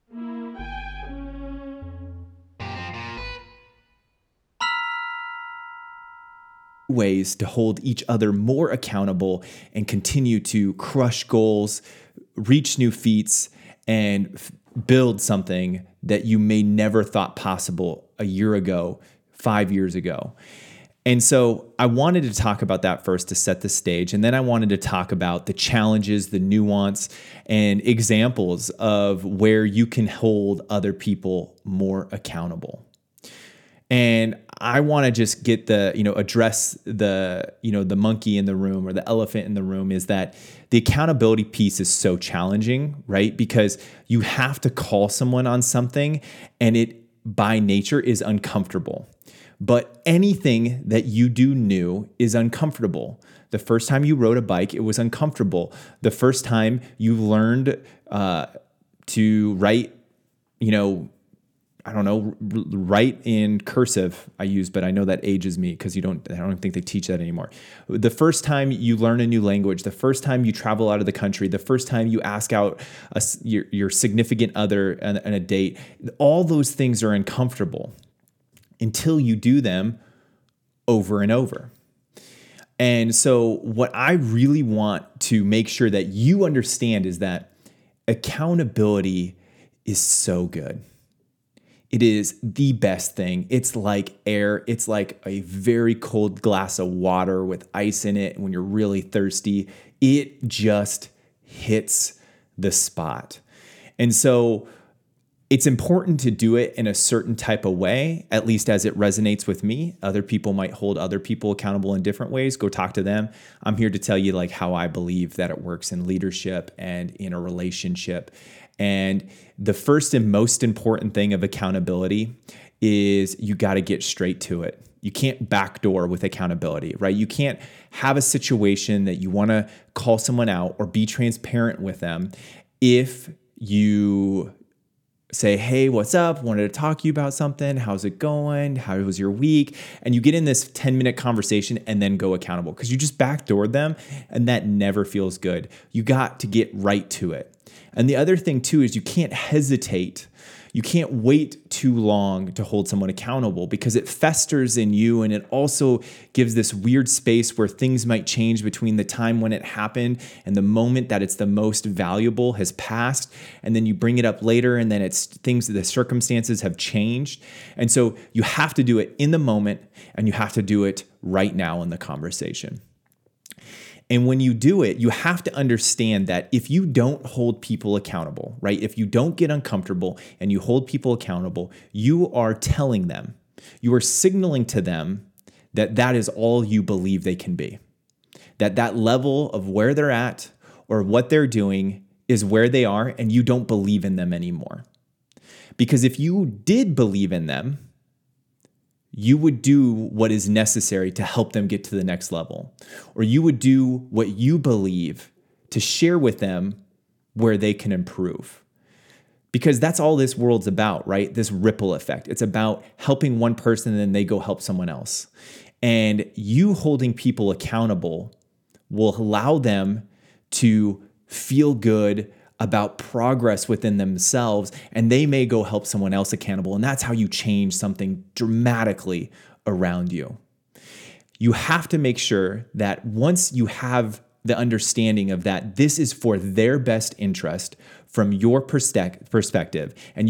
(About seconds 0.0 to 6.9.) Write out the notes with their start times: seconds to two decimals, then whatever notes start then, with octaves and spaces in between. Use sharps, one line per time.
0.12 A#3 E4
0.58 G1 G5 G#5
1.09 C#4
1.82 F2
2.60 F#2 A#2 G4
2.75 F3 C4
2.94 A#2
3.18 G#1 B4
4.61 A#5 B5 E6 F6 B6 F7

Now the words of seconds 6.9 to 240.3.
ways to hold each other more accountable and continue to crush goals, reach new feats, and build something that you may never thought possible a year ago, five years ago. And so I wanted to talk about that first to set the stage. And then I wanted to talk about the challenges, the nuance, and examples of where you can hold other people more accountable. And I want to just get the, you know, address the, you know, the monkey in the room or the elephant in the room is that the accountability piece is so challenging, right? Because you have to call someone on something and it by nature is uncomfortable. But anything that you do new is uncomfortable. The first time you rode a bike, it was uncomfortable. The first time you learned uh, to write, you know, I don't know, write in cursive I use, but I know that ages me because you don't, I don't think they teach that anymore. The first time you learn a new language, the first time you travel out of the country, the first time you ask out a, your, your significant other and a date, all those things are uncomfortable until you do them over and over. And so, what I really want to make sure that you understand is that accountability is so good it is the best thing. It's like air. It's like a very cold glass of water with ice in it. when you're really thirsty, it just hits the spot. And so it's important to do it in a certain type of way, at least as it resonates with me. Other people might hold other people accountable in different ways. Go talk to them. I'm here to tell you like how I believe that it works in leadership and in a relationship. And the first and most important thing of accountability is you got to get straight to it. You can't backdoor with accountability, right? You can't have a situation that you want to call someone out or be transparent with them if you say, Hey, what's up? Wanted to talk to you about something. How's it going? How was your week? And you get in this 10 minute conversation and then go accountable because you just backdoored them and that never feels good. You got to get right to it. And the other thing, too, is you can't hesitate. You can't wait too long to hold someone accountable because it festers in you and it also gives this weird space where things might change between the time when it happened and the moment that it's the most valuable has passed. And then you bring it up later and then it's things, the circumstances have changed. And so you have to do it in the moment and you have to do it right now in the conversation. And when you do it, you have to understand that if you don't hold people accountable, right? If you don't get uncomfortable and you hold people accountable, you are telling them, you are signaling to them that that is all you believe they can be. That that level of where they're at or what they're doing is where they are and you don't believe in them anymore. Because if you did believe in them, you would do what is necessary to help them get to the next level, or you would do what you believe to share with them where they can improve. Because that's all this world's about, right? This ripple effect. It's about helping one person and then they go help someone else. And you holding people accountable will allow them to feel good about progress within themselves and they may go help someone else accountable. And that's how you change something dramatically around you. You have to make sure that once you have the understanding of that this is for their best interest from your perspective and